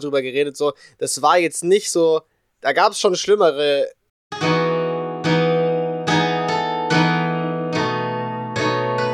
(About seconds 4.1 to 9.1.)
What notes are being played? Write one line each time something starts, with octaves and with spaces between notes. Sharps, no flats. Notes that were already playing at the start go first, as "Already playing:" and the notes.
G#4
E3 B3 D#4 F#4
E3 B3 D#4
E3 B3 D#4 G#4
A4
E3 B3 D#4 B4
B2 A3 D#4
B2 A3 D#4 C#5
B4